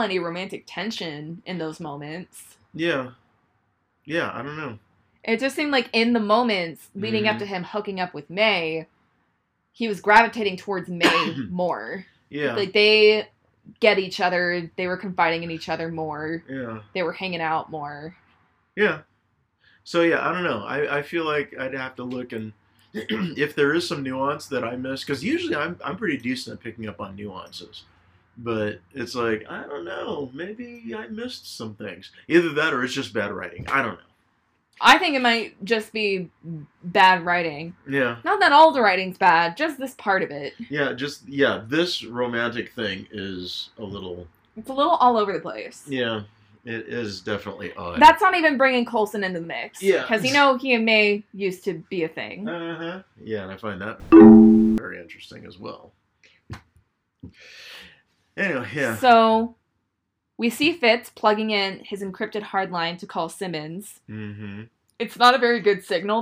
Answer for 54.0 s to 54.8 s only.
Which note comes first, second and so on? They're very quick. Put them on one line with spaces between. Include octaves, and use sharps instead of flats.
E4 G#4 A3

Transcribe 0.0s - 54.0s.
any romantic tension in those moments. Yeah. Yeah, I don't know. It just seemed like in the moments leading up Mhm. to him hooking up with May, he was gravitating towards May more. Yeah. Like they get each other, they were confiding in each other more, yeah. they were hanging out more. Yeah. So yeah, I don't know. I, I feel like I'd have to look and if there is some nuance that I miss, because usually I'm I'm pretty decent at picking up on nuances, but it's like I don't know. Maybe I missed some things. Either that or it's just bad writing. I don't know. I think it might just be bad writing. Yeah. Not that all the writing's bad, just this part of it. Yeah. Just yeah. This romantic thing is a little. It's a little all over the place. Yeah. It is definitely odd. That's not even bringing Coulson into the mix. Yeah. Because you know he and May used to be a thing. Uh huh. Yeah, and I find that